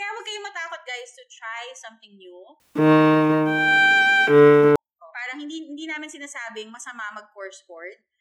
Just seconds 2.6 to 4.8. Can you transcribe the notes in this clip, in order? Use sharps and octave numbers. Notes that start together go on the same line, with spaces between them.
D#3
G5
D3